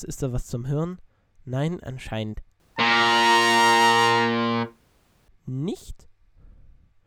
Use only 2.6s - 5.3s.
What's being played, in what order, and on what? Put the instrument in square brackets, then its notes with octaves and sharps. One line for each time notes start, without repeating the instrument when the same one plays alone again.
[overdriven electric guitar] A#2 [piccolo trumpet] A#5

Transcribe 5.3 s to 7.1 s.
nicht.